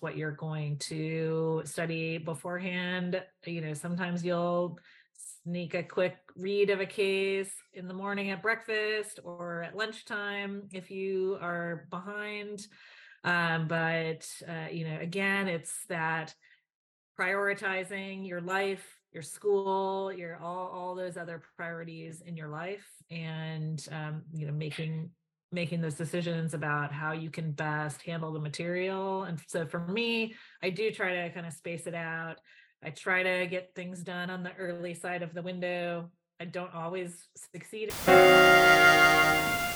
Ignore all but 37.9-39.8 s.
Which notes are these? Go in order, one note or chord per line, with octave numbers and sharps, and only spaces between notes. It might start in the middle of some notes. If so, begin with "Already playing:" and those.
D#3 F#3 C4 F#4 F5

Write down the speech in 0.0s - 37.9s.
what you're going to study beforehand. You know sometimes you'll sneak a quick read of a case in the morning at breakfast or at lunchtime if you are behind. Um, but, uh, you know, again, it's that prioritizing your life, your school, your all, all those other priorities in your life and, um, you know, making making those decisions about how you can best handle the material. And so for me, I do try to kind of space it out. I try to get things done on the early side of the window. I don't always succeed